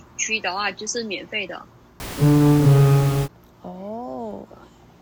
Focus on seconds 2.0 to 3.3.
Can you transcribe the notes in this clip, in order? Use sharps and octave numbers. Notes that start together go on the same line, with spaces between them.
D3
C#3